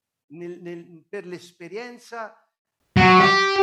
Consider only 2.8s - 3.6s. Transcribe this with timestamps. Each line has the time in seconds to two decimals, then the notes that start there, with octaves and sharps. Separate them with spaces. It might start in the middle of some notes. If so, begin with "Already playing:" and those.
2.97 F#3
3.20 G4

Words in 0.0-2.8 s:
nel, nel, per l'esperienza,